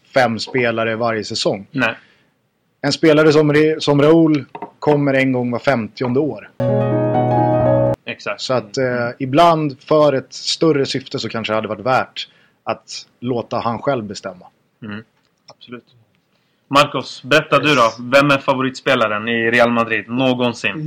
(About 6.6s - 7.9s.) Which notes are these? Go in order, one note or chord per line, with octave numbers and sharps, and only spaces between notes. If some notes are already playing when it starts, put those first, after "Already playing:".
Already playing: B2 C#5
G#3
D#5
D#4
B2 F#5
G#5
D#4
D#5
B1
C#5